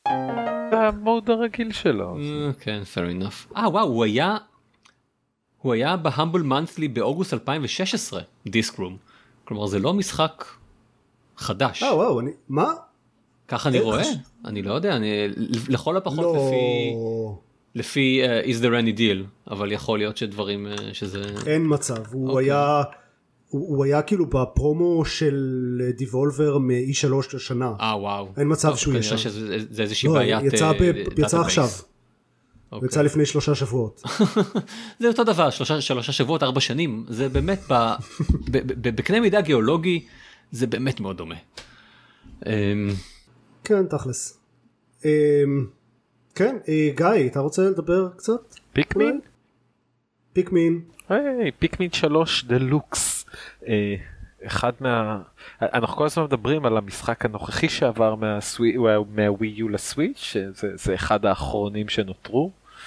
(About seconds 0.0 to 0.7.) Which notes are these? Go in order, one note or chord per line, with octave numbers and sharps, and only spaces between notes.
G#5
C3 G5
A#3
F5
A#3 D#5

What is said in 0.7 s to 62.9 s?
המוד הרגיל שלו. אה, כן, fair enough. אה וואו, הוא היה... הוא היה בהמבל מנת'לי באוגוסט 2016, דיסקרום. כלומר זה לא משחק חדש. אה וואו, אני, מה? ככה אני? רואה? אני לא יודע, אני לכל הפחות לא. לפי... לפי uh, is there any deal, אבל יכול להיות שדברים uh, שזה... אין מצב, הוא אוקיי. היה, הוא, הוא היה כאילו בפרומו של דיבולבר מ-E3 לשנה. אה וואו. אין מצב טוב, שהוא כנראה ישן. שזה זה איזושהי לא, בעיית... יצא, אה, ב, יצא database. עכשיו, אוקיי. יצא לפני שלושה שבועות. זה אותו דבר, שלושה, שלושה שבועות, ארבע שנים, זה באמת, ב, ב, ב, בקנה מידה גיאולוגי, זה באמת מאוד דומה. אמ, כן, תכלס. אמ, כן, אה, גיא, אתה רוצה לדבר קצת? פיקמין? פיקמין. היי, פיקמין 3 דלוקס. אה, אחד מה... אנחנו כל הזמן מדברים על המשחק הנוכחי שעבר מהווי יו לסוויץ', שזה זה אחד האחרונים שנותרו.